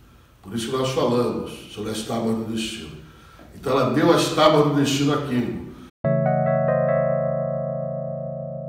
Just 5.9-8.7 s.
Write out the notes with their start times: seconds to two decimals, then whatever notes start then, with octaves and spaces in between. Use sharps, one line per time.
6.04 C#3 E3 A3 C#5 E5
6.26 D#5 F#5
6.46 C#5 E5
6.68 C5 D#5
6.88 C#5 E5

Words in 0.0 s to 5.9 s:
Por isso que nós falamos sobre as tábuas do destino. Então ela deu as tábuas do destino a Kingo.